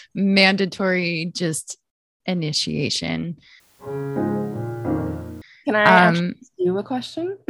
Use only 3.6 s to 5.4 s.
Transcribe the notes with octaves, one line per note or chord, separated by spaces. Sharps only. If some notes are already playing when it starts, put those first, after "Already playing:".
C#3
G#2 F3 G#3 D#4
A#2
F2 D#3 A#3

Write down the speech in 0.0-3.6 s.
mandatory just initiation.